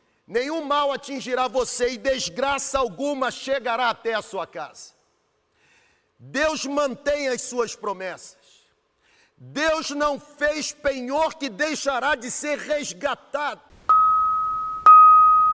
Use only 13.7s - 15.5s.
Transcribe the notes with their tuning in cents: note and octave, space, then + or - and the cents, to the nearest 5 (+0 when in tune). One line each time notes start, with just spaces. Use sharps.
D#6 +35
D#6 +15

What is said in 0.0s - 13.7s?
nenhum mal atingirá você e desgraça alguma chegará até a sua casa. Deus mantém as suas promessas. Deus não fez penhor que deixará de ser resgatado.